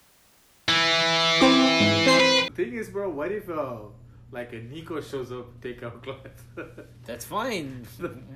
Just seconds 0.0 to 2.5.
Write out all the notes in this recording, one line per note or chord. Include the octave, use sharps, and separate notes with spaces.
E3
C4 E4 D6
G#2
C4 C5 C7
B4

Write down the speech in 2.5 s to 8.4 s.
thing is, bro, what if uh, like a Nico shows up to take our class? That's fine.